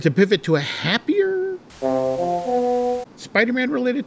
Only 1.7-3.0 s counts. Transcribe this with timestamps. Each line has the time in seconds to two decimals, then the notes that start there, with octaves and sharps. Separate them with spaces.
1.82 C3
2.18 F3
2.46 B3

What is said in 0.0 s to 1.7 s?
to pivot to a happier